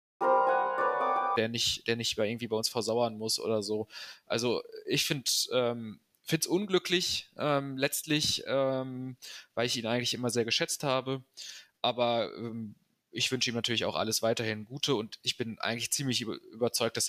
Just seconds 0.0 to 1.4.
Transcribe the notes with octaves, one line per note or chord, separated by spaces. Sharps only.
G3 A#4 C5 A#5
F#5 G#5
B4 C#5 D5
G5 D6 D#6
G5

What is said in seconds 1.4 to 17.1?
der nicht, der nicht bei irgendwie bei uns versauern muss oder so. Also ich finde, ähm, finde es unglücklich ähm, letztlich, ähm, weil ich ihn eigentlich immer sehr geschätzt habe. Aber ähm, ich wünsche ihm natürlich auch alles weiterhin Gute und ich bin eigentlich ziemlich überzeugt, dass